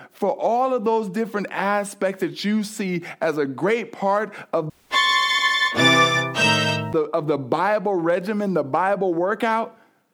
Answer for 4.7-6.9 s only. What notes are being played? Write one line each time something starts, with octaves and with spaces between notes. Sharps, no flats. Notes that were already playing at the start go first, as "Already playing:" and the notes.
C6 C#6 A6
C3 E3 D6 A6
A2 D#3 E5 A#5 E6 G6